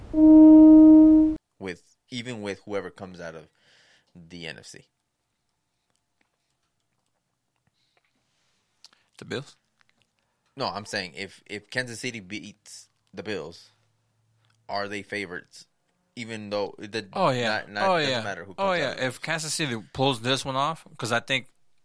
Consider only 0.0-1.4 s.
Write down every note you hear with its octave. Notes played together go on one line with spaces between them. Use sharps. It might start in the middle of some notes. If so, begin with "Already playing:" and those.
D#4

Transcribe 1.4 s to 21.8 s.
with even with whoever comes out of the NFC? The Bills. No, I'm saying if if Kansas City beats the Bills, are they favorites? Even though the Oh yeah. not, not, oh yeah. oh yeah. out. If Kansas City pulls this one off, because I think